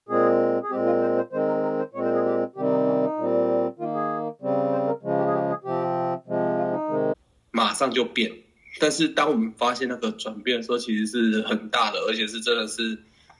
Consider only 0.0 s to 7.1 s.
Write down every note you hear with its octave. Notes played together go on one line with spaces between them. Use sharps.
A#2 G#3 C4 G#4
G#4
A#2 G#3 C4 G4
F4
C5
C5
D#3 G#3 C4 C5
A#4
A#4
C5
A#2 G#3 C4 C#5
C5
G#4
G4
C3 D#3 G3 C4 G4
D#4
C#4
D#4
A#2 G3 C4
D#3 A#3 F4
G#4
C#3 G3 C4
C5
A#4
C#3 F3 G#3
G4
G#4
G4
G#4
C3 F3 C4 G4
C3 F3 G#3
F4
D#4
C3 D#3 G#3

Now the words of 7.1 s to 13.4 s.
马上就变。但是，当我们发现那个转变的时候，其实是很大的，而且是真的是